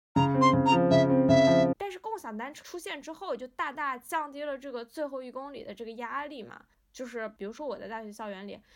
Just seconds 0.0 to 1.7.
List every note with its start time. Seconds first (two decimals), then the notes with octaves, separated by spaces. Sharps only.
0.16 C#3 A#5
0.34 C4
0.41 C6
0.53 C#3
0.66 A#5
0.72 F3
0.91 C#3 E5
1.10 C4
1.29 C#3 E5
1.47 F3